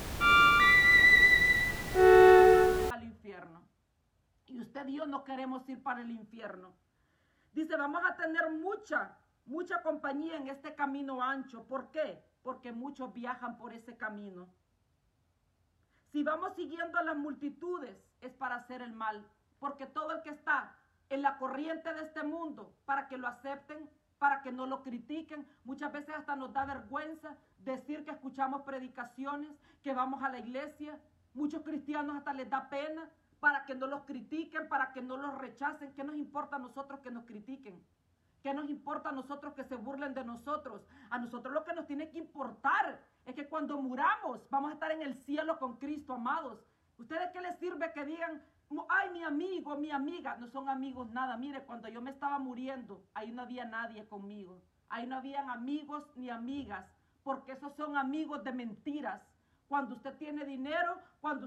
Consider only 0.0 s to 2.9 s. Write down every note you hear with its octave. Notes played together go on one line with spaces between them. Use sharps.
D6 F6
B6
F#4 A4